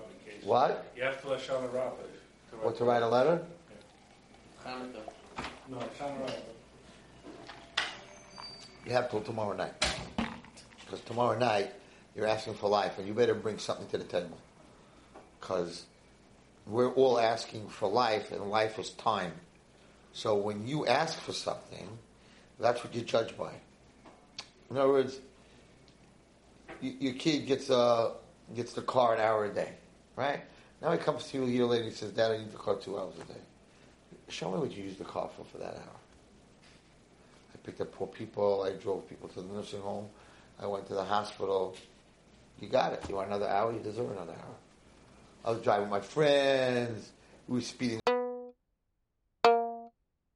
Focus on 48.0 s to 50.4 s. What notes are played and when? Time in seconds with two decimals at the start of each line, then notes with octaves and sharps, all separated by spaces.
48.07 B3
49.44 A#3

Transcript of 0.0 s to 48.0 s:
in case. What? You have to Lashon Hara. to What to write a letter? Hanukkah. No, Lashon Hara. You have till tomorrow night. Because tomorrow night, you're asking for life, and you better bring something to the table. Because we're all asking for life, and life is time. So when you ask for something, that's what you judge by. In other words, you, your kid gets a gets the car an hour a day, right? Now he comes to you a year later and he says, Dad, I need the car two hours a day. Show me what you use the car for for that hour. I picked up poor people. I drove people to the nursing home. I went to the hospital. You got it. You want another hour? You deserve another hour. I was driving my friends. We were speeding